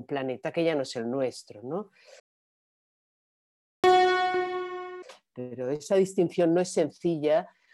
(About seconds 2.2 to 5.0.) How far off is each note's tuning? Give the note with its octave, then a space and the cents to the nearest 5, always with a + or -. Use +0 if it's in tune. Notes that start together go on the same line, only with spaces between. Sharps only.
F#4 -15
F#4 -35